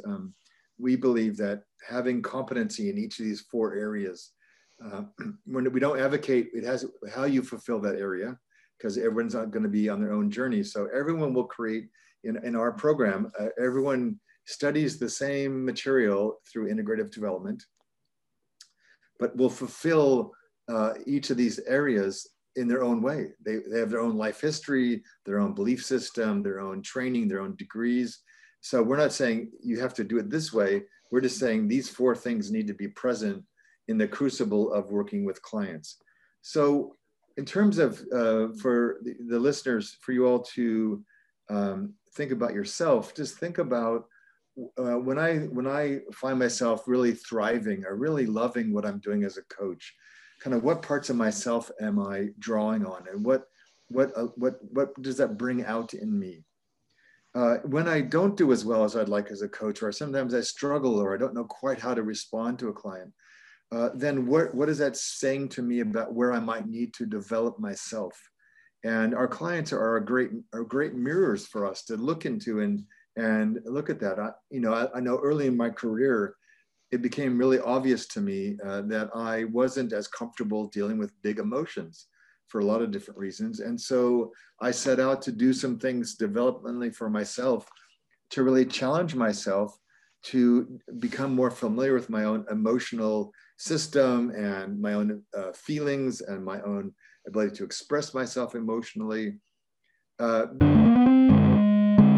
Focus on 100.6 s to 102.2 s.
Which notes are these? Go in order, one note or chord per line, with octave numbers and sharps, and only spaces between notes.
F#2 D3 D4
A3
A#3
B3
C4
F#2 D3 G#3
D3 G#3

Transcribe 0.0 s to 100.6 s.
um, we believe that having competency in each of these four areas, uh, when we don't advocate, it has how you fulfill that area, because everyone's not going to be on their own journey. So everyone will create in, in our program, uh, everyone studies the same material through integrative development, but will fulfill uh, each of these areas in their own way. They, they have their own life history, their own belief system, their own training, their own degrees. So we're not saying you have to do it this way. We're just saying these four things need to be present in the crucible of working with clients. So in terms of uh, for the, the, listeners, for you all to um, think about yourself, just think about uh, when I when I find myself really thriving or really loving what I'm doing as a coach, kind of what parts of myself am I drawing on, and what what uh, what what does that bring out in me? Uh, when I don't do as well as I'd like as a coach, or sometimes I struggle or I don't know quite how to respond to a client, uh, then what what is that saying to me about where I might need to develop myself? And our clients are a great are great mirrors for us to look into and and look at that. I, you know, I, I know early in my career, it became really obvious to me uh, that I wasn't as comfortable dealing with big emotions for a lot of different reasons. And so I set out to do some things developmentally for myself to really challenge myself to become more familiar with my own emotional system and my own uh, feelings and my own ability to express myself emotionally uh,